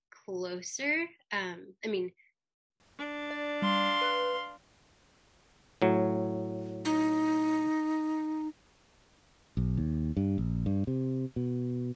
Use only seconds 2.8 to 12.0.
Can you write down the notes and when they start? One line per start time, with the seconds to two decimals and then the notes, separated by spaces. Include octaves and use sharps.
2.98 D4
3.31 D5
3.62 G3 F5 C6
4.01 B4
5.82 A2 F#3
6.85 D#4
9.57 B1
9.77 D#2
10.17 G2
10.38 A#1
10.66 G2
10.87 C3
11.36 B2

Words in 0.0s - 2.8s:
closer. Um, I mean,